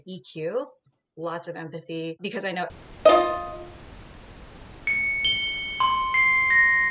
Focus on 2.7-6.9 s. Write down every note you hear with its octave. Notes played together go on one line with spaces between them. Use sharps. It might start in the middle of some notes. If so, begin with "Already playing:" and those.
F4 D#5
C#7
G7
C6
C7
A#6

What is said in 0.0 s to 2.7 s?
EQ, lots of empathy, because I know